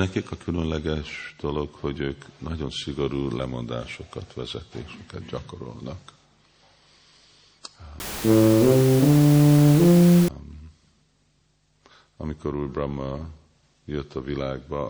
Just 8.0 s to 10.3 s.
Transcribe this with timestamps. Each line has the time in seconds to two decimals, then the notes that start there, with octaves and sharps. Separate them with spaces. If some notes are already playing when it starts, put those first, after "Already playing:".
8.25 A2
8.63 C3
9.02 D3
9.79 F3